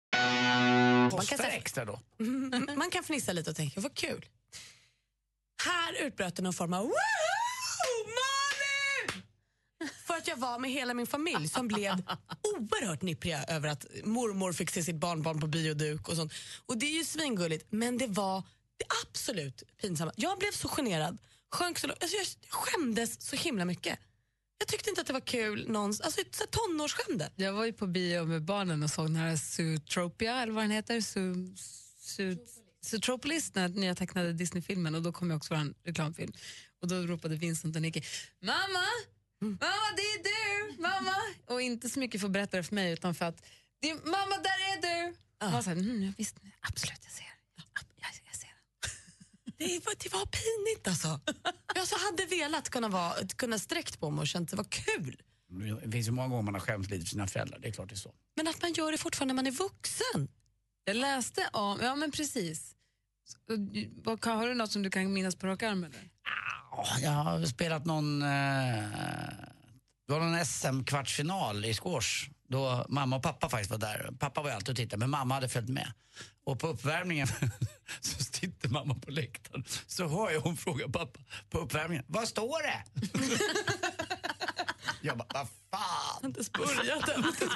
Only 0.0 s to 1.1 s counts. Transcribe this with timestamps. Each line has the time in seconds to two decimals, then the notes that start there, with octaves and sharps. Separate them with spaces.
0.14 B2 F#5